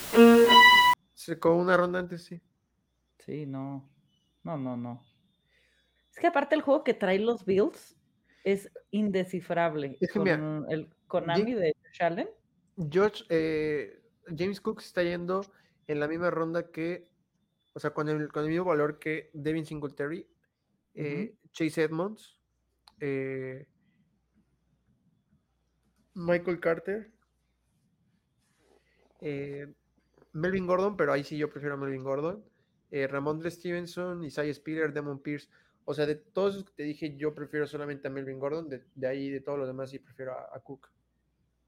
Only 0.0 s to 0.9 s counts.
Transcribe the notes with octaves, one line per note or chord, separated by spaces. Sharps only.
A#3
B5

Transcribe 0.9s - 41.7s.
Sí, con una ronda antes, sí. Sí, no. No, no, no. Es que aparte el juego que trae los Bills es indescifrable. Es con el Konami de Allen. George, eh, James Cook está yendo en la misma ronda que, o sea, con el, con el mismo valor que Devin Singletary, eh, Chase Edmonds, eh, Michael Carter, eh, Melvin Gordon, pero ahí sí yo prefiero a Melvin Gordon. Eh, Ramondre Stevenson, Isaiah Spiller, Demon Pierce. O sea, de todos los que te dije, yo prefiero solamente a Melvin Gordon. De, ahí, de todos los demás, sí prefiero a, Cook.